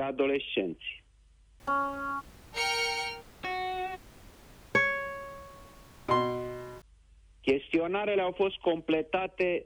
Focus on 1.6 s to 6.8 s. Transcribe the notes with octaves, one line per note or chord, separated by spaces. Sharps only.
C#4
A#4 G5 F6 C#7
F#4
C#5
B2 C6